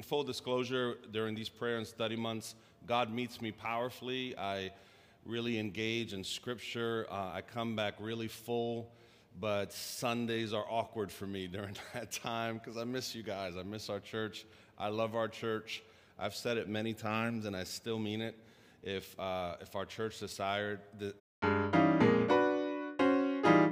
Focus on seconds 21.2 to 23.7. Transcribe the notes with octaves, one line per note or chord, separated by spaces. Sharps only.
G2 G#3
E3 G3 C#4 D#4 F5
F2 A#2 G#3 A#3
D4 F#4 B4
C#4 F#4 C5
E3 G3 D#4 F4 G#4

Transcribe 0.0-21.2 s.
full disclosure, during these prayer and study months, God meets me powerfully. I really engage in Scripture. Uh, I come back really full but Sundays are awkward for me during that time because I miss you guys. I miss our church. I love our church. I've said it many times and I still mean it. If, uh, if our church desired,